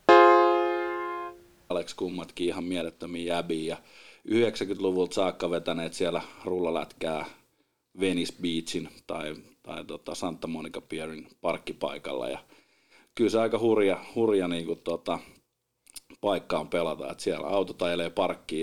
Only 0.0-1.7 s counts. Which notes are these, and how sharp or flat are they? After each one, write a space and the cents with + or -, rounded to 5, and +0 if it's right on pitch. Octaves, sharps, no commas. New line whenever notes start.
F4 +0 G#4 +10 C5 +0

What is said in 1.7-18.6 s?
Alex kummatkin ihan mielettömiä jäbiä. Ja 90-luvulta saakka vetäneet siellä rullalätkää Venice Beachin tai, tai tota Santa Monica Pierin parkkipaikalla. Ja kyllä se aika hurja, hurja niin kuin tota, paikka on pelata, että siellä autot ajelee parkkiin